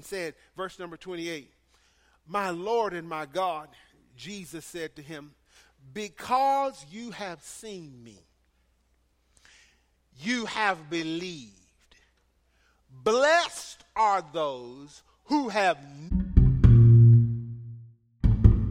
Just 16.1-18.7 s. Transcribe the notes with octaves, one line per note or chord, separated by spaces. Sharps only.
F#3
C3
A#2
A2
A2